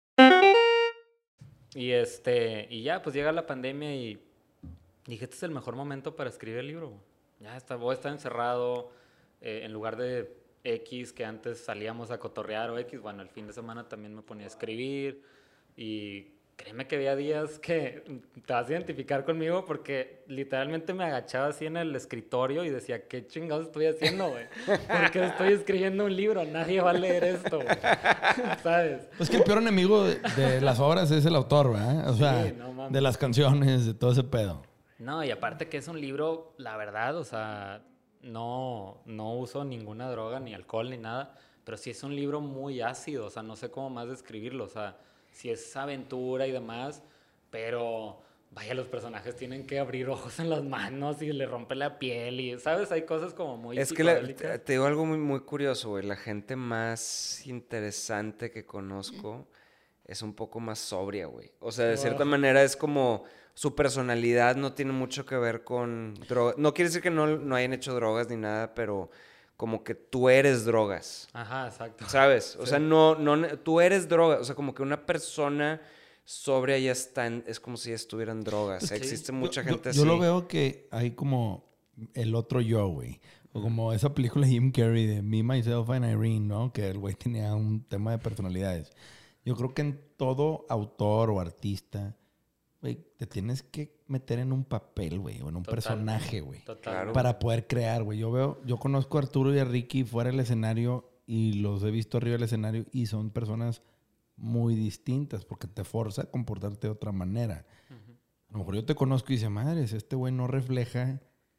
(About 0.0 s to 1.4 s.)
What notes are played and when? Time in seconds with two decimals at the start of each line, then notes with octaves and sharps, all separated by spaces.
0.19 C4
0.30 F#4
0.42 G4
0.54 A#4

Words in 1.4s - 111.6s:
Y este, y ya, pues llega la pandemia y dije, este es el mejor momento para escribir el libro. Ya está, voy a estar encerrado eh, en lugar de X que antes salíamos a cotorrear o X, bueno, el fin de semana también me ponía a escribir y créeme que había días que te vas a identificar conmigo porque literalmente me agachaba así en el escritorio y decía, ¿qué chingados estoy haciendo, güey? Porque estoy escribiendo un libro, nadie va a leer esto, güey. ¿Sabes? Pues que el peor enemigo de, de las obras es el autor, ¿verdad? O sea, Sí, no de las canciones, de todo ese pedo. No, y aparte que es un libro, la verdad, o sea, no, no uso ninguna droga, ni alcohol, ni nada, pero sí es un libro muy ácido, o sea, no sé cómo más describirlo, o sea, si es aventura y demás, pero vaya, los personajes tienen que abrir ojos en las manos y le rompe la piel y, ¿sabes? Hay cosas como muy Es que te digo algo muy, muy curioso, güey. La gente más interesante que conozco es un poco más sobria, güey. O sea, de cierta manera es como su personalidad no tiene mucho que ver con drogas. No quiere decir que no, no hayan hecho drogas ni nada, pero como que tú eres drogas. Ajá, exacto. ¿Sabes? O sea, no, no, tú eres droga. O sea, como que una persona sobria ya está, es como si estuvieran drogas. Existe mucha gente así. Yo lo veo que hay como el otro yo, güey. O como esa película de Jim Carrey de Me, Myself and Irene, ¿no? Que el güey tenía un tema de personalidades. Yo creo que en todo autor o artista, güey, te tienes que meter en un papel, güey, o en un personaje, güey. Para poder crear, güey. Yo veo, yo conozco a Arturo y a Ricky fuera del escenario y los he visto arriba del escenario y son personas muy distintas porque te forza a comportarte de otra manera. A lo mejor yo te conozco y dice, madres, este güey no refleja